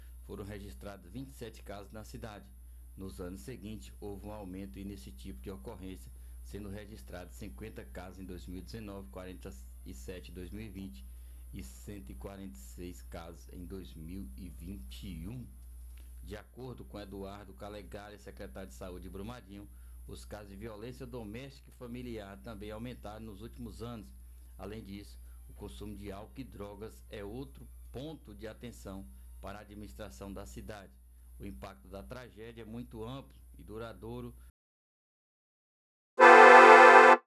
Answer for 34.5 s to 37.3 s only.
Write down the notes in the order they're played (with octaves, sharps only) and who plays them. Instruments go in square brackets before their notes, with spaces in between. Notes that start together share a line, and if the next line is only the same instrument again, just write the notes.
[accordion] B3 F4 G4 A4 B4 C5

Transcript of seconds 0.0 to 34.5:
foram registrados 27 casos na cidade. Nos anos seguintes, houve um aumento nesse tipo de ocorrência, sendo registrados 50 casos em 2019, 47 em 2020 e 146 casos em 2021. De acordo com Eduardo Calegari, secretário de Saúde de Brumadinho, os casos de violência doméstica e familiar também aumentaram nos últimos anos. Além disso, o consumo de álcool e drogas é outro ponto de atenção para a administração da cidade. O impacto da tragédia é muito amplo e duradouro